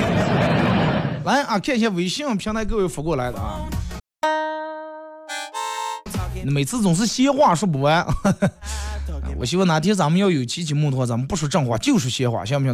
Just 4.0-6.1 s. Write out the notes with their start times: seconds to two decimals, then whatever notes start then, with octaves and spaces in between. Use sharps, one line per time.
4.23 D#4
5.29 D4 G5 G#5
5.54 A4 C5 A#5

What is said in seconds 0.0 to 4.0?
来啊，看一下微信平台各位发过来的啊，